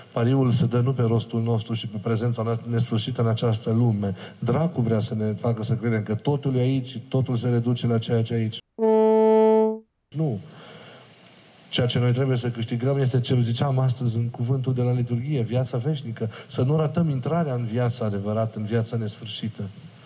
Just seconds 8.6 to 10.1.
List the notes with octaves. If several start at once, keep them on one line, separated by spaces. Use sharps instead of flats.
A3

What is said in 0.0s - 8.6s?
pariul se dă nu pe rostul nostru și pe prezența nesfârșită în această lume. Dracu vrea să ne facă să credem că totul e aici și totul se reduce la ceea ce e aici.